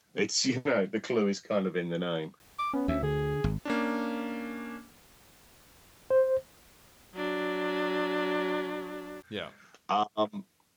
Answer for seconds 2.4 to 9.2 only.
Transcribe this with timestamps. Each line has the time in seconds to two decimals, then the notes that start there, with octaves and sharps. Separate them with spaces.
2.59 D6
2.74 B3 C#4
2.88 D2 E5
3.03 D3 G#4
3.44 G#1
3.65 A#3 C#4 D4
6.10 C5
7.15 F#3 D4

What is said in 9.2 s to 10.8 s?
Yeah. Um,